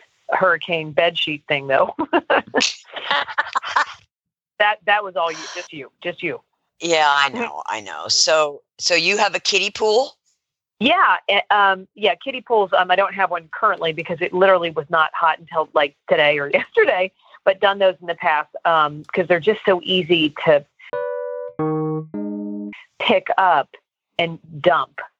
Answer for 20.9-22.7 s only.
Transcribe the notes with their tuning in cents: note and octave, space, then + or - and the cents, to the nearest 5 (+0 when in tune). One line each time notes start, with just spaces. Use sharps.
B4 +0 D5 -20
D#3 +0 C#6 +0
G#3 +0 D#4 -40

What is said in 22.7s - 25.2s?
pick up and dump.